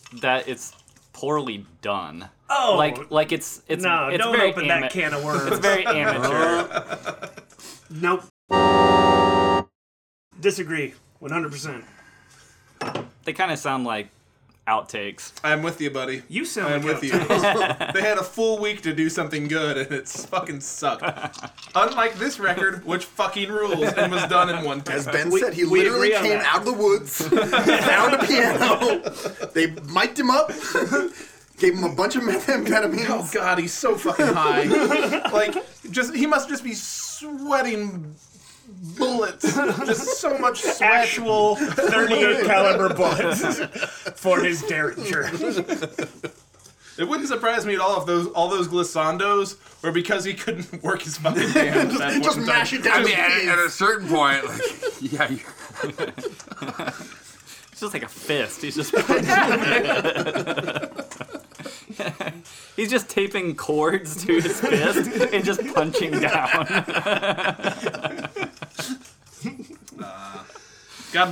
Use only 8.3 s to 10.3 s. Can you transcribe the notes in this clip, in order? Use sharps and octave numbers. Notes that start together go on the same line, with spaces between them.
E2 G2 F#3 G4 A#5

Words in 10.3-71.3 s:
disagree. One hundred percent. they kind of sound like outtakes. I'm with you, buddy. You sound I'm like with a- you. they had a full week to do something good, and it's fucking sucked. Unlike this record, which fucking rules and was done in one day. As. Ben We- said, he literally came that. out of the woods, found a piano. They mic'd him up, gave him a bunch of methamphetamine. Oh god, he's so fucking high. like, just he must just be sweating bullets, just so much sweat. Actual 38 caliber bullets for his Derringer. It wouldn't surprise me at all if those all those glissandos were because he couldn't work his fucking hands. at that Just point in mash time. it down. I mean, at, at a certain point, like, yeah, you- It's just like a fist. He's just He's just taping cords to his fist and just punching down. God